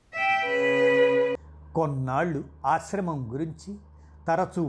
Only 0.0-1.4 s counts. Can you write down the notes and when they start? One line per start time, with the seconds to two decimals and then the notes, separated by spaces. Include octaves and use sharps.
0.14 E5 G5
0.45 C#3 B4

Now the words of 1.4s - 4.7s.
కొన్నాళ్ళు ఆశ్రమం గురించి తరచూ